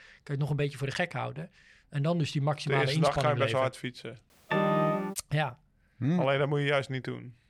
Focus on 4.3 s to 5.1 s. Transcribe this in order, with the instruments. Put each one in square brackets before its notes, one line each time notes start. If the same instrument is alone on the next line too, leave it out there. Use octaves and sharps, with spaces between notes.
[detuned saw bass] D#3 [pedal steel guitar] F3 D4 A5 [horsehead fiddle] G3 [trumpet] D#5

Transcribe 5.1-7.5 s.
Ja, Hm. Alleen dat moet je juist niet doen.